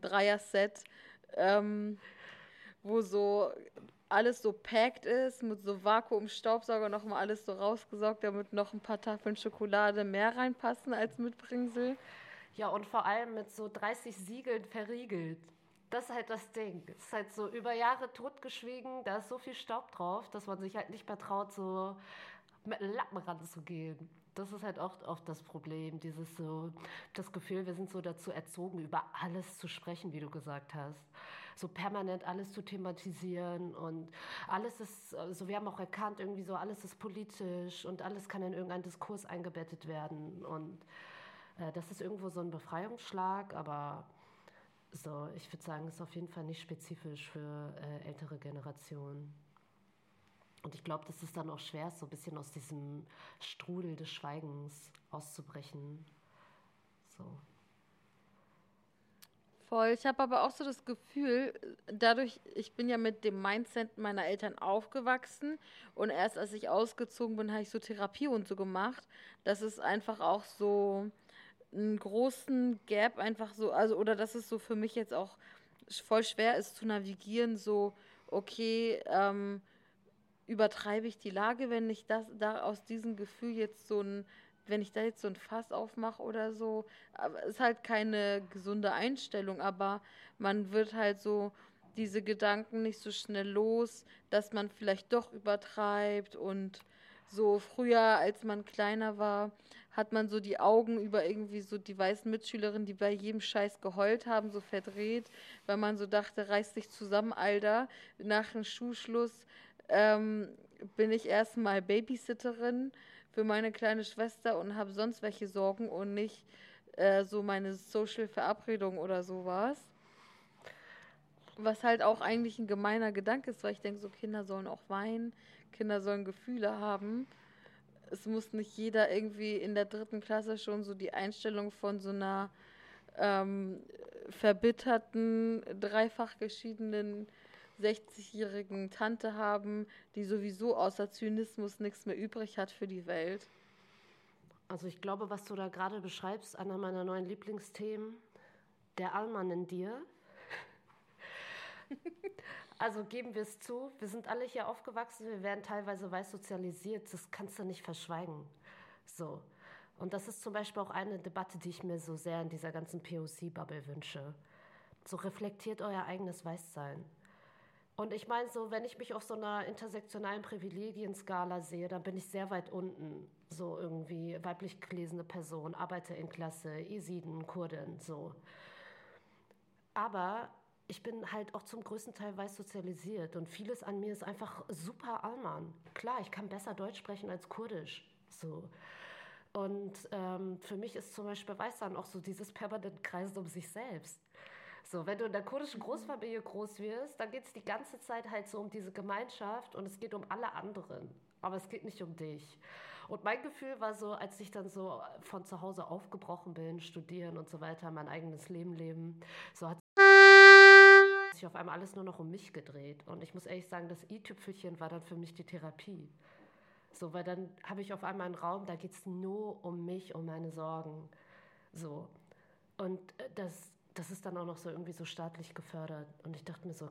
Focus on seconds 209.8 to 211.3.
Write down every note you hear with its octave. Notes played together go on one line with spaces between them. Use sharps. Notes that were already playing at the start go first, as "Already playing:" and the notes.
G4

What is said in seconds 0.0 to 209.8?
Dreier-Set ähm, wo so alles so packed ist, mit so Vakuumstaubsauger nochmal alles so rausgesaugt, damit noch ein paar Tafeln Schokolade mehr reinpassen als Mitbringsel. Ja, und vor allem mit so 30 Siegeln verriegelt. Das ist halt das Ding. Es ist halt so über Jahre totgeschwiegen, da ist so viel Staub drauf, dass man sich halt nicht mehr traut, so mit Lappen ranzugehen. Das ist halt oft, oft das Problem, dieses so, das Gefühl, wir sind so dazu erzogen, über alles zu sprechen, wie du gesagt hast. So permanent alles zu thematisieren und alles ist, also wir haben auch erkannt, irgendwie so alles ist politisch und alles kann in irgendeinen Diskurs eingebettet werden und äh, das ist irgendwo so ein Befreiungsschlag, aber so, ich würde sagen, ist auf jeden Fall nicht spezifisch für äh, ältere Generationen. Und ich glaube, dass es dann auch schwer ist, so ein bisschen aus diesem Strudel des Schweigens auszubrechen. So. Voll. Ich habe aber auch so das Gefühl, dadurch, ich bin ja mit dem Mindset meiner Eltern aufgewachsen und erst als ich ausgezogen bin, habe ich so Therapie und so gemacht, dass es einfach auch so einen großen Gap einfach so, also, oder dass es so für mich jetzt auch voll schwer ist zu navigieren, so, okay, ähm, übertreibe ich die Lage, wenn ich das da aus diesem Gefühl jetzt so ein, wenn ich da jetzt so ein Fass aufmache oder so, aber ist halt keine gesunde Einstellung, aber man wird halt so diese Gedanken nicht so schnell los, dass man vielleicht doch übertreibt und so früher, als man kleiner war, hat man so die Augen über irgendwie so die weißen Mitschülerinnen, die bei jedem Scheiß geheult haben, so verdreht, weil man so dachte, reiß dich zusammen, Alter. Nach dem Schulschluss ähm, bin ich erstmal Babysitterin für meine kleine Schwester und habe sonst welche Sorgen und nicht äh, so meine Social Verabredung oder sowas. Was halt auch eigentlich ein gemeiner Gedanke ist, weil ich denke, so Kinder sollen auch weinen, Kinder sollen Gefühle haben. Es muss nicht jeder irgendwie in der dritten Klasse schon so die Einstellung von so einer ähm, verbitterten, dreifach geschiedenen 60-jährigen Tante haben, die sowieso außer Zynismus nichts mehr übrig hat für die Welt. Also ich glaube, was du da gerade beschreibst, einer meiner neuen Lieblingsthemen, der Allmann in dir. Also geben wir es zu, wir sind alle hier aufgewachsen, wir werden teilweise weiß sozialisiert, das kannst du nicht verschweigen. So. Und das ist zum Beispiel auch eine Debatte, die ich mir so sehr in dieser ganzen POC-Bubble wünsche. So reflektiert euer eigenes Weißsein. Und ich meine so, wenn ich mich auf so einer intersektionalen Privilegienskala sehe, dann bin ich sehr weit unten. So irgendwie weiblich gelesene Person, Arbeiterinnenklasse, Isiden, Kurdin, so. Aber ich bin halt auch zum größten Teil weiß sozialisiert und vieles an mir ist einfach super Alman. Klar, ich kann besser Deutsch sprechen als Kurdisch, so. Und ähm, für mich ist zum Beispiel Weiß dann auch so dieses permanent Kreisen um sich selbst. So, wenn du in der kurdischen Großfamilie groß wirst, dann geht es die ganze Zeit halt so um diese Gemeinschaft und es geht um alle anderen. Aber es geht nicht um dich. Und mein Gefühl war so, als ich dann so von zu Hause aufgebrochen bin, studieren und so weiter, mein eigenes Leben leben, so hat